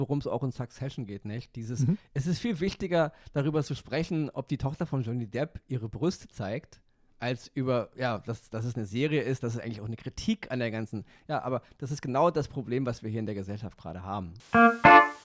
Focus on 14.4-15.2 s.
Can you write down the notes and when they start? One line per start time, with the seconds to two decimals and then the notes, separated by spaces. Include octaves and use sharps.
14.54 A#3
14.85 D4 F4 A4 D5